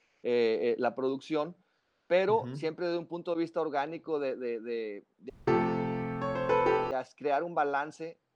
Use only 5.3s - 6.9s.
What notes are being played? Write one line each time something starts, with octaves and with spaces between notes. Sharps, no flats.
C3 F3 A3 G4 A4
C#5
C5
A4 B4
G4 A4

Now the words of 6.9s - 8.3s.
crear un balance